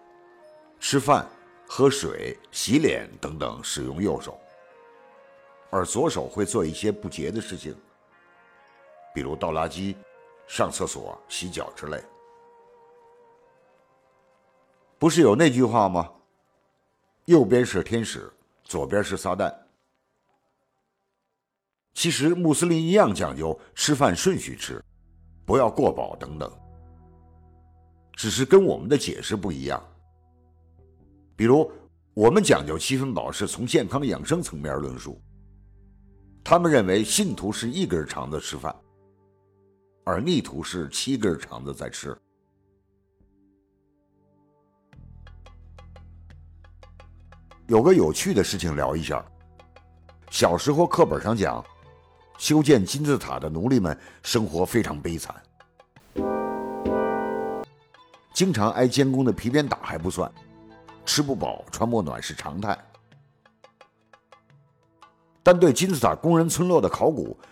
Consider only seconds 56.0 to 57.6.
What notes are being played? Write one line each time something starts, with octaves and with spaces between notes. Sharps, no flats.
A3 C4 D#4 G4 B4
A3 C4 D#4 G4 B4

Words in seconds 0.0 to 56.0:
吃饭、喝水、洗脸等等使用右手，而左手会做一些不洁的事情，比如倒垃圾、上厕所、洗脚之类。不是有那句话吗？右边是天使。左边是撒旦。其实穆斯林一样讲究吃饭顺序吃，不要过饱等等。只是跟我们的解释不一样。比如我们讲究七分饱是从健康养生层面论述，他们认为信徒是一根肠子吃饭，而逆徒是七根肠子在吃。有个有趣的事情聊一下。小时候课本上讲，修建金字塔的奴隶们生活非常悲惨，